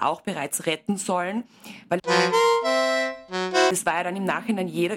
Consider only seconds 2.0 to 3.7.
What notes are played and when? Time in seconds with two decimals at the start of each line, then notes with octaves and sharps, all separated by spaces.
2.07 F3 F#3 B4
2.32 A#4 C6
2.64 C4 E5
3.31 F#3
3.54 E4 F#4 C5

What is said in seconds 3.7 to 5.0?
es war ja dann im Nachhinein jeder